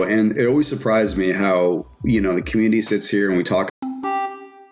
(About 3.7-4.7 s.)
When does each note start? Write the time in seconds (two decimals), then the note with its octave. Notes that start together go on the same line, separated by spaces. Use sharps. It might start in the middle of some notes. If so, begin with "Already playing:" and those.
3.82 C4
4.03 C#4 G4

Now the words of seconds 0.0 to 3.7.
And it always surprised me how you know the community sits here and we talk